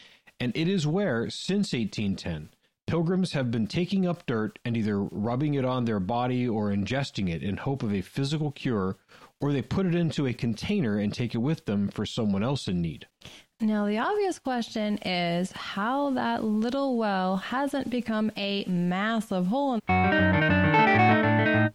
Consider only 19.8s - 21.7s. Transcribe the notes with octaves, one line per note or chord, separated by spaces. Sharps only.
F#2 F#4
G3
D#4
F#2
D#3 D4
D#4
F#2 D4
D#3
A3 A4
G4
A2 F#4
A3 D#4
A2 D4
A3
D#4
A2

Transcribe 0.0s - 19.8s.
And it is where, since 1810, pilgrims have been taking up dirt and either rubbing it on their body or ingesting it in hope of a physical cure, or they put it into a container and take it with them for someone else in need. Now, the obvious question is how that little well hasn't become a massive hole in